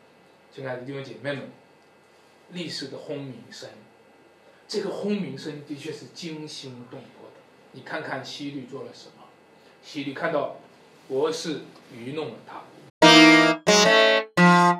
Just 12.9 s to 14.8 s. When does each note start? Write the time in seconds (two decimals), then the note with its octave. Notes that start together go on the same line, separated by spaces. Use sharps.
13.02 E3 A#3 D#4
13.67 F#3 G#3
13.85 A3 C#4
14.37 F3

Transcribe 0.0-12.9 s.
亲爱的弟兄姐妹们，历史的轰鸣声。这个轰鸣声的确是惊心动魄的。你看看西律做了什么？西律看到博士愚弄了他，